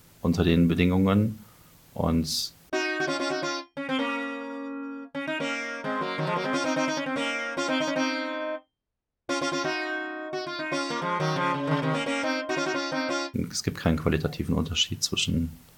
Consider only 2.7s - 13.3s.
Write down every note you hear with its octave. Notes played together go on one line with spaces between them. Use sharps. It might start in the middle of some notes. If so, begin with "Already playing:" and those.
D#4 F#4
F#4
C#4 F4
C#4 F4
D#4 F#4
C#4 F4
C#4
C4
A#3 C#4
C#4
D#4
A#3 C#4
G#3 C4
F#3 A#3
D#3 F#3
F3 G#3
F#3 A#3
G#3 C4
C#4 F4
C4 D#4
C4 D#4
D#4
C#4
C4
A#3 C#4
C#4 F4
C4 D#4
D#4
C#4
C4 D#4
C#4 F4
C#4 F4
C#4 F4
D#4 F#4
F#4
F4
D#4
C#4 F4
A#3
F3 G#3
D#3 F#3
C#3 F3
C#3
D#3
C#3
C3 D#3
A#3 C#4
A#3 C#4
C4 D#4
D#4 F#4
C#4 F4
D#4 F#4
C#4 F4
C4 D#4
C#4 F4